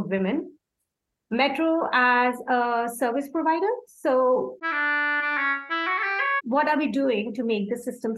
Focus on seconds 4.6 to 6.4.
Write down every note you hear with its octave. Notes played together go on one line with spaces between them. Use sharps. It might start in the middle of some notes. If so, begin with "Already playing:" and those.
E4
D4
D4
C#4
E4
F#4
A4
G4
C#5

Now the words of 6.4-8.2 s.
what are we doing to make the system